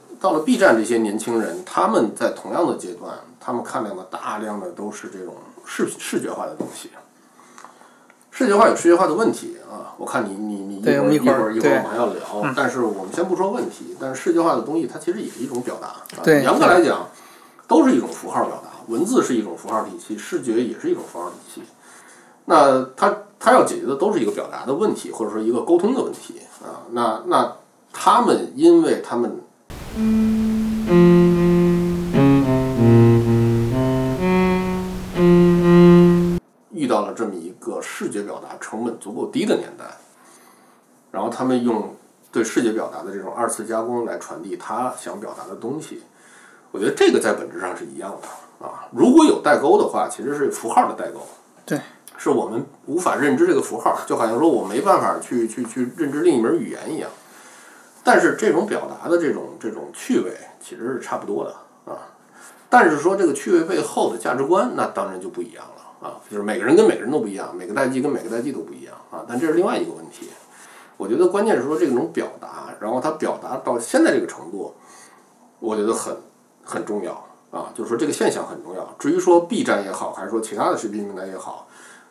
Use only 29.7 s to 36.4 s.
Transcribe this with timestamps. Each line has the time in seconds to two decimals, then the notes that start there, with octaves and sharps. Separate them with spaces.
29.92 A3
30.87 F3
31.35 F3
32.14 C#3
32.45 C3
32.77 A#2
33.25 A#2
33.73 C3
34.19 F#3
35.14 F3
35.61 F3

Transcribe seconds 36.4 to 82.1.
遇到了这么一个视觉表达成本足够低的年代，然后他们用对视觉表达的这种二次加工来传递他想表达的东西。我觉得这个在本质上是一样的啊。如果有代沟的话，其实是符号的代沟。对，是我们无法认知这个符号，就好像说我没办法去去去认知另一门语言一样。但是这种表达的这种这种趣味其实是差不多的啊。但是说这个趣味背后的价值观，那当然就不一样了啊。就是每个人跟每个人都不一样，每个代际跟每个代际都不一样啊。但这是另外一个问题。我觉得关键是说这种表达，然后他表达到现在这个程度，我觉得很很重要啊。就是说这个现象很重要。至于说 B 站也好，还是说其他的视频平台也好，